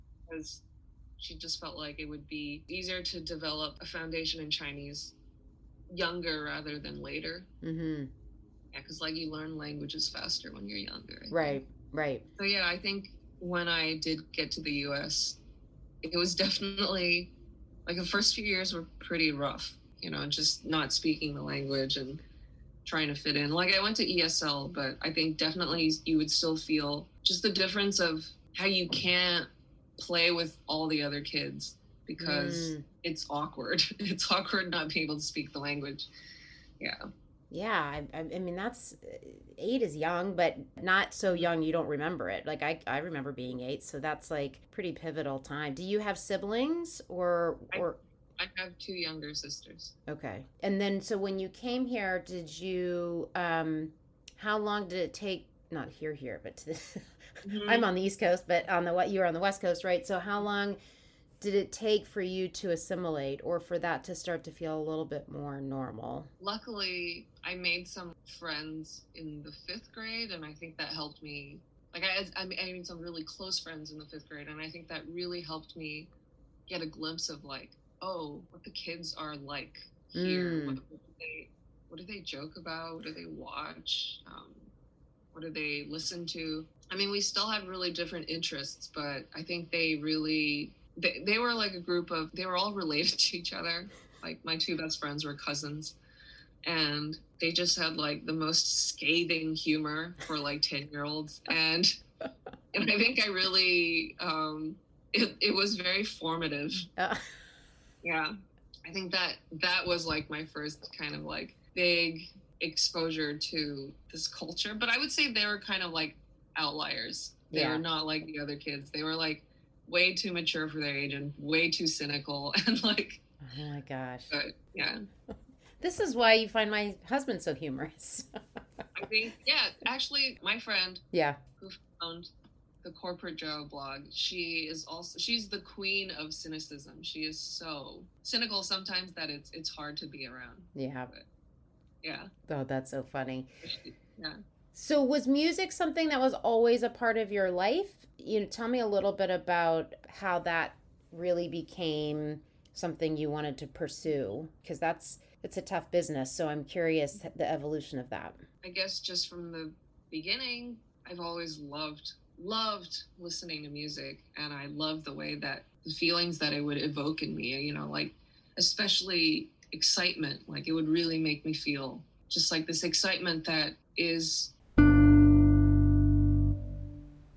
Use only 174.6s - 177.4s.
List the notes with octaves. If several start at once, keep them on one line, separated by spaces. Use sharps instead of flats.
G1 D4